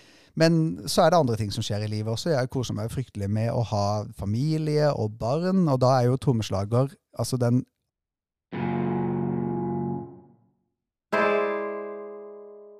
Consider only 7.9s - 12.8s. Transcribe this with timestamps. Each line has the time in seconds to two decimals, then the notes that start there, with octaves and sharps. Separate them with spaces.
8.53 F#2 A#2 C#3
11.12 G#3 E4 C5 D5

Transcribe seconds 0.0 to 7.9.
Men så er det andre ting som skjer i livet også. Jeg koser meg fryktelig med å ha familie og barn, og da er jo trommeslager altså den